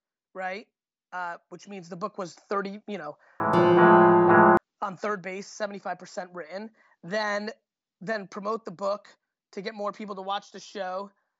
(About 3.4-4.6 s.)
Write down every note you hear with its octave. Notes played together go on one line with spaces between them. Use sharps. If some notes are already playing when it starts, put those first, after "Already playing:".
Already playing: A2 E3 G#3
F3
A2 E3 G#3
A2 E3 G#3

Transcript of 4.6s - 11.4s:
on third base, 75% written. Then then promote the book to get more people to watch the show